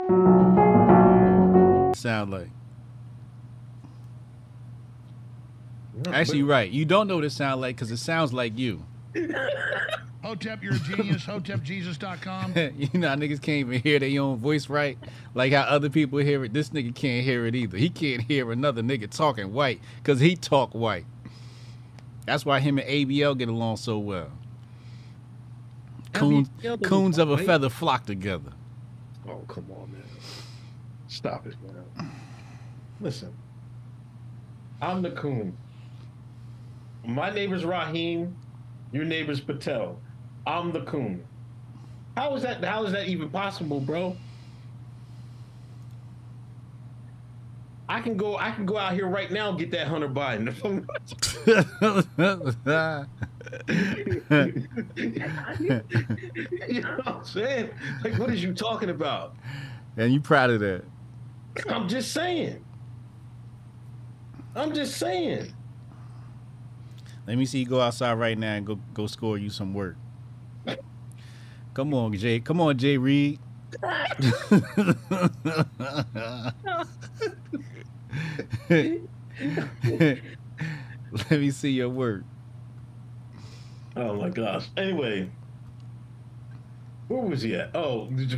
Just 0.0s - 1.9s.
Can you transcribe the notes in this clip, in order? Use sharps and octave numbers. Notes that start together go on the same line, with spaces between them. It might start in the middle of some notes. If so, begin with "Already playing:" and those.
Already playing: F#4
F#3
B1
B1
B1 G#4
A#2
B1 F#4
F#3
F#1
F#2
F#1 F#4
C#3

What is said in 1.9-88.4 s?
sound like. No, Actually, but- right. You don't know what it sound like because it sounds like you. Hotep, you're a genius. HotepJesus.com. you know, niggas can't even hear their own voice right, like how other people hear it. This nigga can't hear it either. He can't hear another nigga talking white because he talk white. That's why him and ABL get along so well. Coons, coons of a feather flock together. Oh, come on, man. Stop it, man. Listen, I'm the coon. My neighbor's Raheem. Your neighbor's Patel. I'm the coon. How is that? How is that even possible, bro? I can go. I can go out here right now and get that Hunter Biden. you know what I'm saying? Like, what is you talking about? and you proud of that? I'm just saying. I'm just saying. Let me see you go outside right now and go go score you some work. Come on, Jay. Come on, Jay Reed. Let me see your work. Oh my gosh. Anyway, where was he at? Oh, the